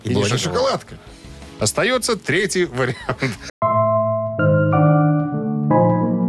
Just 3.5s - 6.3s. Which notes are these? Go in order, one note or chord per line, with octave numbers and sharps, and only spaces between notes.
A2 E5 C6
G#2 D#3 D#4 C5 F6
D#3 D4 D5 F#5 D6
D3 A3
A#2 F3 D#4 C5 G#5 B5
F#3 A#3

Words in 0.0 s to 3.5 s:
И, И была не не шоколадка. Остается третий вариант.